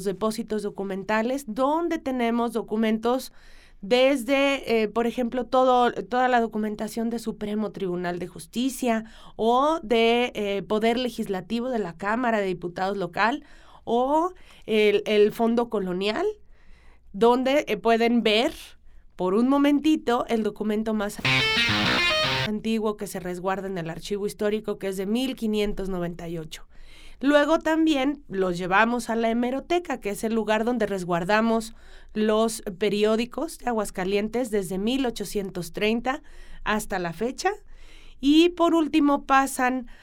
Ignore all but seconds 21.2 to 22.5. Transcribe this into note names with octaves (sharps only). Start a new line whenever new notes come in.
C3
A4
A#3
G#2
B1
F4
D#5
C3